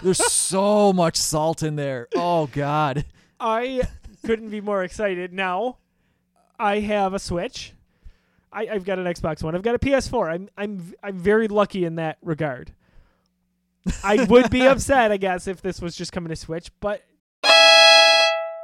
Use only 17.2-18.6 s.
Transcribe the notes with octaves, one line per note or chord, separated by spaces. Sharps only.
E5 G#5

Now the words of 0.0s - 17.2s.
There's so much salt in there. Oh God. I couldn't be more excited. Now, I have a Switch. I, I've got an Xbox One. I've got a PS4. I'm I'm I'm very lucky in that regard. I would be upset, I guess, if this was just coming to Switch, but